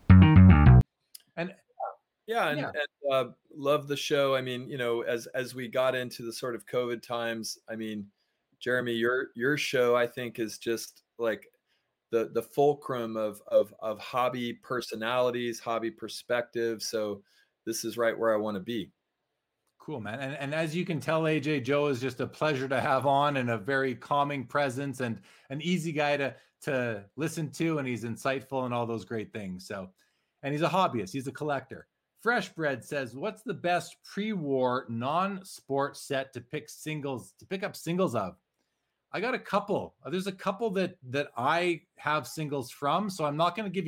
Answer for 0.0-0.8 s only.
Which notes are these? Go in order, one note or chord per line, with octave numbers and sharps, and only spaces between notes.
F#2
D#3
F#2
D2
B1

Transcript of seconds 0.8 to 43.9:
And yeah, and, yeah. and uh, love the show. I mean, you know, as as we got into the sort of COVID times, I mean, Jeremy, your your show I think is just like the the fulcrum of of of hobby personalities, hobby perspective. So this is right where I want to be. Cool, man. And, and as you can tell, AJ Joe is just a pleasure to have on and a very calming presence and an easy guy to to listen to. And he's insightful and all those great things. So, and he's a hobbyist, he's a collector. Fresh Bread says, "What's the best pre-war non-sport set to pick singles to pick up singles of?" I got a couple. There's a couple that that I have singles from, so I'm not going to give